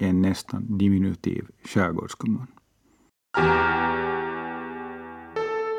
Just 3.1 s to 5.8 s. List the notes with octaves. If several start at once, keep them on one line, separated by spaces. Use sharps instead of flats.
E2 G4 G#5 A#5 F6
A4